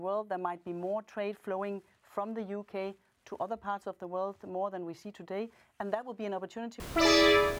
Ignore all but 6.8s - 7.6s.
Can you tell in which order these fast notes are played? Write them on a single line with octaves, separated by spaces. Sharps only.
E4 D5 G#4